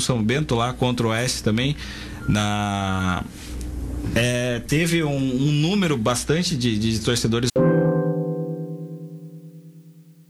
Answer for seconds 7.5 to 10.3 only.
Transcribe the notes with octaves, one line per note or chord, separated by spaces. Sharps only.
D#3 E3 B3 D4 G4 C5